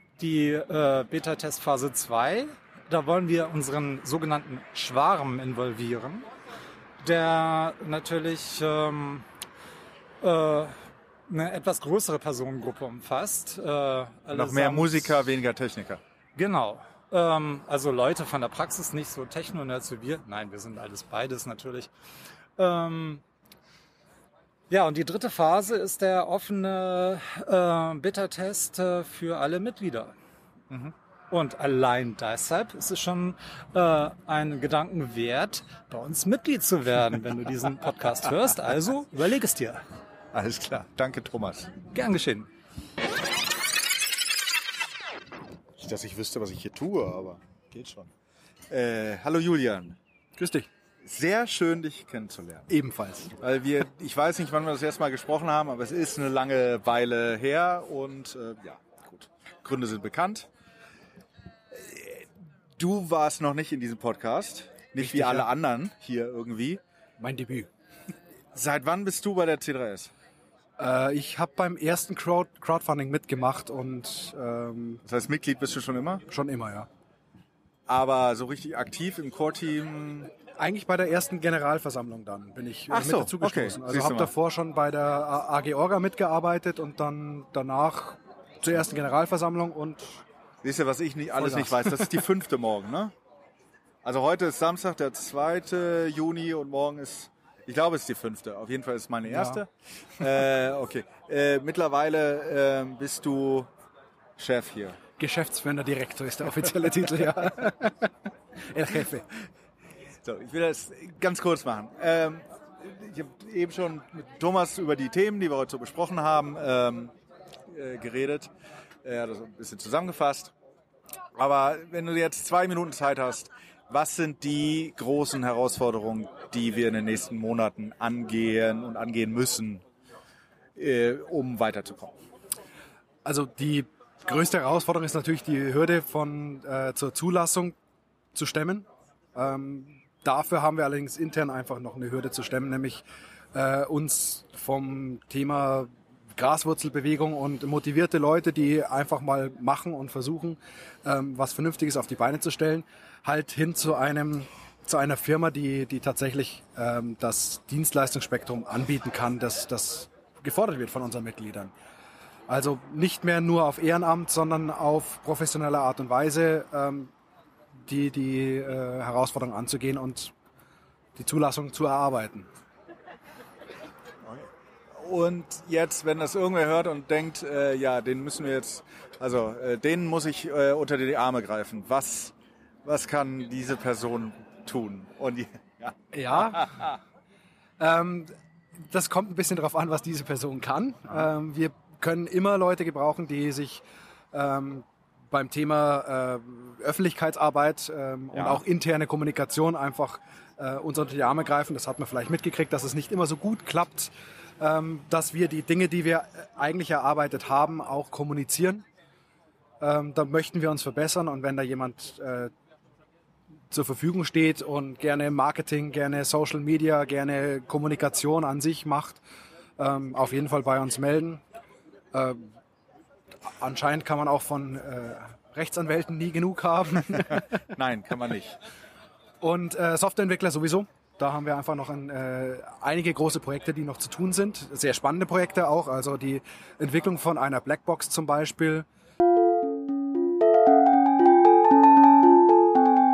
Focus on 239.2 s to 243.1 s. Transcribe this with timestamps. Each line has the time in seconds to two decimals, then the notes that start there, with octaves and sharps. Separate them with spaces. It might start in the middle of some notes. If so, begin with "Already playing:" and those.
Already playing: F4 F5
239.37 A4
239.63 C#4
239.89 C#4
240.15 F4
240.41 A4 E5
240.54 F5
240.67 C#4 F#5
240.86 G5
240.93 C#4
241.06 G#5
241.19 F4
241.26 G5
241.45 A4 G#5
241.65 A5
241.71 C#4
241.84 A5
241.97 C#4
242.04 G#5
242.23 F4 A5
242.49 A4 G#5
242.75 C4 G5
242.86 G#5
242.97 G5